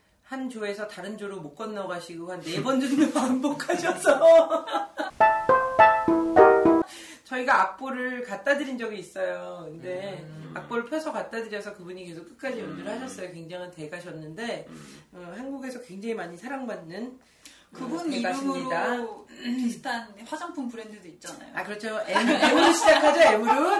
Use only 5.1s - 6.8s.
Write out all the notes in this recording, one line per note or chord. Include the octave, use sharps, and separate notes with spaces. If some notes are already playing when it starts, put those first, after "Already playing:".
E5 A5
C5
E5 A5
E4
G4 A#4 D#5 F#5
E4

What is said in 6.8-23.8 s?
저희가 악보를 갖다 드린 적이 있어요. 근데 음. 악보를 펴서 갖다 드려서 그분이 계속 끝까지 연주를 하셨어요. 굉장한 대가셨는데 음. 어, 한국에서 굉장히 많이 사랑받는 그분 대가십니다. 이름으로 비슷한 화장품 브랜드도 있잖아요. 아 그렇죠. M, M으로 시작하죠. M으로.